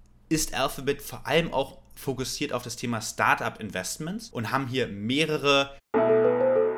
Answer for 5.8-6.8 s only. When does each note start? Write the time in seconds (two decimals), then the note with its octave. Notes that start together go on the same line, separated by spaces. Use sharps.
5.94 B1 B2 A3 E4 A4
6.09 A4
6.24 B4
6.41 C5
6.56 A4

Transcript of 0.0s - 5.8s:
ist Alphabet vor allem auch fokussiert auf das Thema Startup Investments und haben hier mehrere,